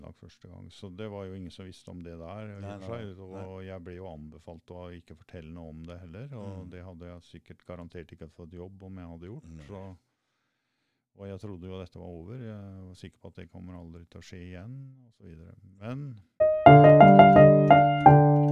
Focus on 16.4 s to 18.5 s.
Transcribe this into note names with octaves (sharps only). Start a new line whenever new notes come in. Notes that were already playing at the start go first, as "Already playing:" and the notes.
Already playing: D#5
D3 F5
D#5
G3 F5
F5
D3 D#5
D4 F5
D3 G5